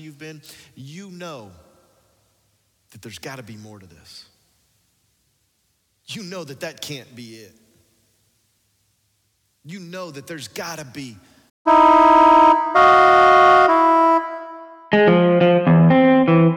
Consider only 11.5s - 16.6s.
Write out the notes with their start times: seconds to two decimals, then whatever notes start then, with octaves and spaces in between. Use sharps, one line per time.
11.67 D#4 E4
12.75 F#4 D#5 F5
13.68 E4
14.93 G#3
15.07 F3
15.41 F3
15.67 E2
15.90 C4
16.28 E3